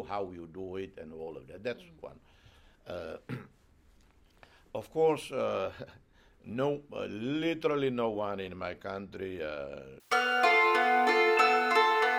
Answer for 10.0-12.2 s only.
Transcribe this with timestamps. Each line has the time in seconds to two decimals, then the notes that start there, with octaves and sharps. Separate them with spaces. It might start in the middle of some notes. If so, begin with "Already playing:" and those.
10.11 B3 F6
10.43 F4 A4
10.75 B3
11.07 F4 A4
11.39 B3 E6
11.71 F4 A4
12.02 B3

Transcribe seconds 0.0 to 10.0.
how you do it, and all of that. That's one. Uh, of course, uh, no, uh, literally no one in my country, uh,